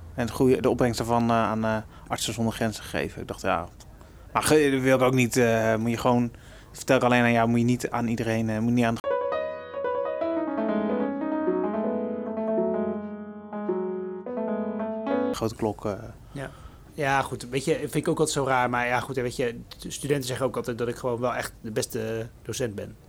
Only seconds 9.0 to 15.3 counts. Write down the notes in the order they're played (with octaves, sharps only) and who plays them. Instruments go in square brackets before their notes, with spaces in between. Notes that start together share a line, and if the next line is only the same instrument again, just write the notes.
[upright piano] C#5
B4
C#5
D#5
C#5
B4
C#5
D#5
E4
D#4
C#4
A3
G#3
B3
C#4
D#4
D#4
F#3
G#3
A3
B3
A3
A3
A3
F#3
G#3
G#3
F#3
B3
A3
G#3
A3
C#4
B3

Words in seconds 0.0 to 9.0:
en het goede, de opbrengst daarvan eh, aan eh, Artsen zonder Grenzen gegeven. Ik dacht, ja, maar dat wil ik ook niet. eh, moet je gewoon, vertel ik alleen aan jou, moet je niet aan iedereen, moet je niet aan de